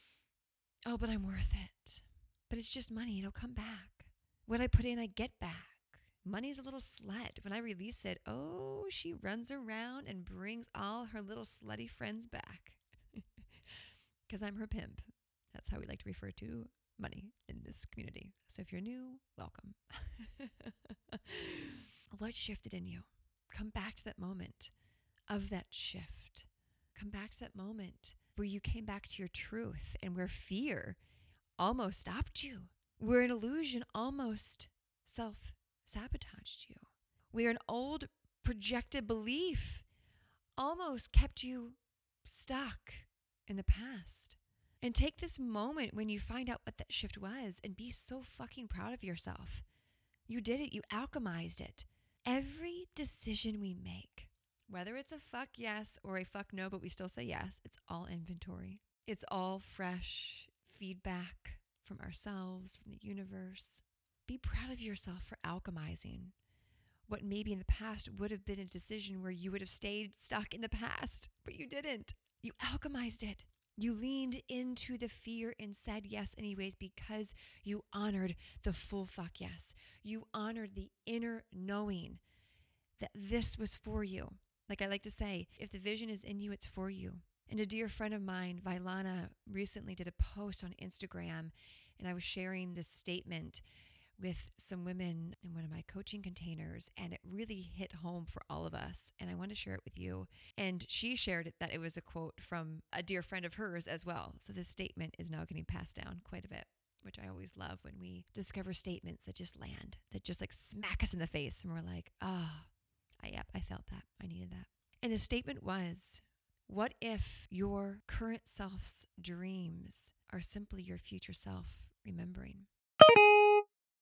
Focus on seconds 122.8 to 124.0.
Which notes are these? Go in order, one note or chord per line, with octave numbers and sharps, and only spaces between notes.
D#5
A#4
G#4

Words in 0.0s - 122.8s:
oh, but I'm worth it. But it's just money, it'll come back. What I put in, I get back. Money's a little slut. When I release it, oh, she runs around and brings all her little slutty friends back. Because I'm her pimp. That's how we like to refer to money in this community. So if you're new, welcome. what shifted in you? Come back to that moment of that shift. Come back to that moment where you came back to your truth and where fear almost stopped you, where an illusion almost self sabotaged you, where an old projected belief almost kept you stuck in the past. And take this moment when you find out what that shift was and be so fucking proud of yourself. You did it, you alchemized it. Every decision we make, whether it's a fuck yes or a fuck no, but we still say yes, it's all inventory. It's all fresh feedback from ourselves, from the universe. Be proud of yourself for alchemizing what maybe in the past would have been a decision where you would have stayed stuck in the past, but you didn't. You alchemized it. You leaned into the fear and said yes, anyways, because you honored the full fuck yes. You honored the inner knowing that this was for you. Like I like to say, if the vision is in you, it's for you. And a dear friend of mine, Vailana, recently did a post on Instagram, and I was sharing this statement with some women in one of my coaching containers, and it really hit home for all of us. And I want to share it with you. And she shared it that it was a quote from a dear friend of hers as well. So this statement is now getting passed down quite a bit, which I always love when we discover statements that just land, that just like smack us in the face. And we're like, oh, I, yep, I felt that. I needed that. And the statement was, what if your current self's dreams are simply your future self remembering?